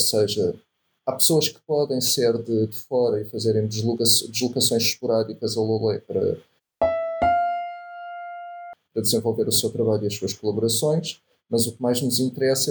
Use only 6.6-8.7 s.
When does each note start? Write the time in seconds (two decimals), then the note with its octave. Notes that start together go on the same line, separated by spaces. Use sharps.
6.82 E5
7.22 F5